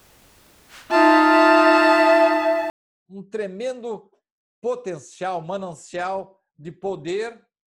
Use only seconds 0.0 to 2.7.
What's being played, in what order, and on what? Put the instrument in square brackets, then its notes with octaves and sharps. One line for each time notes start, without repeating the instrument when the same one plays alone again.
[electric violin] D#4 F4 [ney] E5 [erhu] A5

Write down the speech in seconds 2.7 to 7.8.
um tremendo potencial, manancial de poder,